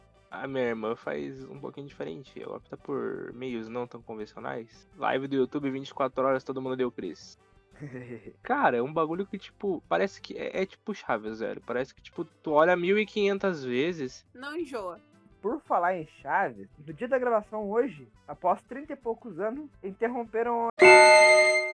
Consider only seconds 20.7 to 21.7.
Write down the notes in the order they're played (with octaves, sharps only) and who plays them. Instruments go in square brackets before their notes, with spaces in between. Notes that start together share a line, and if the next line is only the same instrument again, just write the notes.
[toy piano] F#4 [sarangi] D#5 [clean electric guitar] F5 F#5 A5 [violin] C7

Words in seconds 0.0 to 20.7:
A minha irmã faz um pouquinho diferente. Ela opta por meios não tão convencionais. Live do YouTube 24 horas, todo mundo deu Chris. Cara, é um bagulho que, tipo, parece que é, é tipo Chaves, velho. Parece que, tipo, tu olha 1500 vezes. Não enjoa. Por falar em Chaves, no dia da gravação hoje, após 30 e poucos anos, interromperam